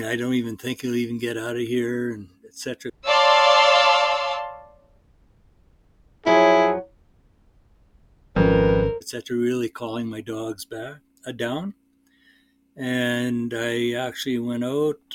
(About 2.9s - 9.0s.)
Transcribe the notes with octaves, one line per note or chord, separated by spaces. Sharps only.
C#5 D5 F5 A5 C6 E6
F#2 F3 F#3 E4 G#4
G#1 F2 C#4 A#4 B4